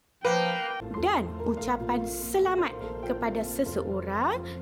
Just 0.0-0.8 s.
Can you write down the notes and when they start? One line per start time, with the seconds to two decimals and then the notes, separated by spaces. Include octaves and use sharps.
0.25 F3 A#3 B4 G5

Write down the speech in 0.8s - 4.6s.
dan ucapan selamat kepada seseorang